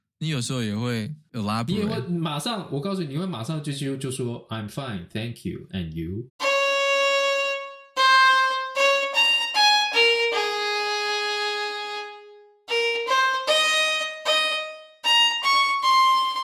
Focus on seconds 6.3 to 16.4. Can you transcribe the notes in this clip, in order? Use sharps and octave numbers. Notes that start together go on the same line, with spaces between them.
C#5
C5
C#5
A#5
G#5
A#4
G#4
A#4
C5
D#5
D#5
A#5
C#6
C6